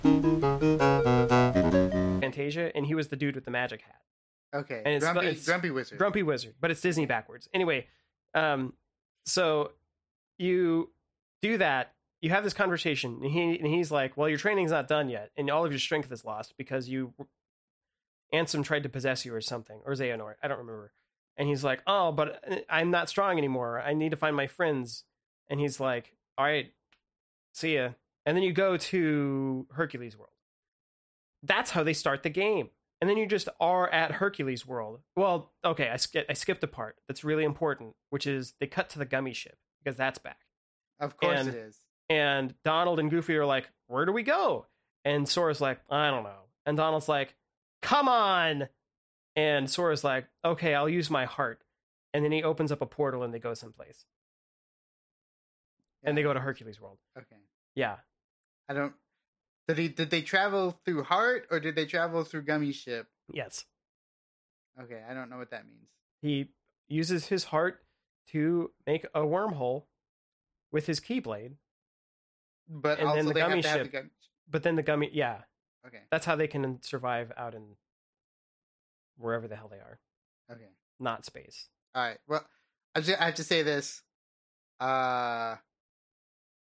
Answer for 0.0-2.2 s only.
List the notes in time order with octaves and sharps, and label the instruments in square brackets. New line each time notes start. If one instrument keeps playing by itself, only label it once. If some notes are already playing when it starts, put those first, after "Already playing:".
[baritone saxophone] D#3 [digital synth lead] C#4
[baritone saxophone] D#3 [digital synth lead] E4
[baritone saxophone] C#3 [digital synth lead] G#4
[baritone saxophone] D#3 [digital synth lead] A#4
[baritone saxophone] C#3 [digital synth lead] B4
[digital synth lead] A#4
[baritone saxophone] B2
[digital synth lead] A#4
[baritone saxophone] B2
[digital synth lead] E5
[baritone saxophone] F#2 [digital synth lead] D#5
[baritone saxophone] E2
[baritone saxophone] F#2 [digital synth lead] C#5
[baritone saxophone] F#2 [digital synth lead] D#5